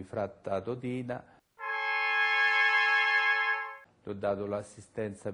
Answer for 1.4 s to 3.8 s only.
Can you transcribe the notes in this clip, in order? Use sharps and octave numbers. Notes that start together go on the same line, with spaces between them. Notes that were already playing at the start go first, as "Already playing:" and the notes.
A4 C#5 G#5 C6